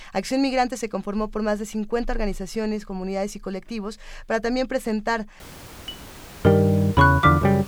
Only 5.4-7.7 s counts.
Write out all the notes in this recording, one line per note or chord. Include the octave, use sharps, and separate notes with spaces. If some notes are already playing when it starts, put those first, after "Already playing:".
F#7
G2 D#3 G3 A#4
E2 C#3 B5 C#6 F#6
E2 D3 F3 D6 F6 B6
F#2 C#3 G3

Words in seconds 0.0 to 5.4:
Acción Migrante se conformó por más de 50 organizaciones, comunidades y colectivos para también presentar